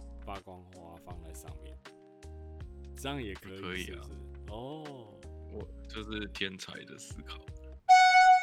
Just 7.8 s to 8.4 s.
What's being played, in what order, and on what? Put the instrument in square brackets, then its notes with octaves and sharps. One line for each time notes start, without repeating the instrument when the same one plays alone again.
[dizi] F#5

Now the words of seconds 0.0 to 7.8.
发光花放在上面，这样也可以？可以啊。哦，我就是天才的思考，